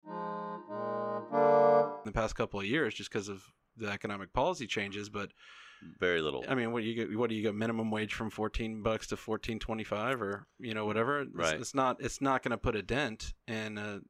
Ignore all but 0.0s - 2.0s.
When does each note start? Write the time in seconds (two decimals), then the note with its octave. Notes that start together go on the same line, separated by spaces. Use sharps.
0.05 F3 G#3 D#4
0.68 A#2 G#3 D#4
1.30 D3 G3 A#3 D4